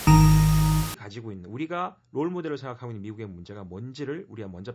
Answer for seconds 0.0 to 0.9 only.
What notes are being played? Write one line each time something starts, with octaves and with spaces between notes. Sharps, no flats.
G#1 D#3 A#5 D#6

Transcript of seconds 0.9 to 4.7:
가지고 있는 우리가 롤 모델을 생각하고 있는 미국의 문제가 뭔지를 우리가 먼저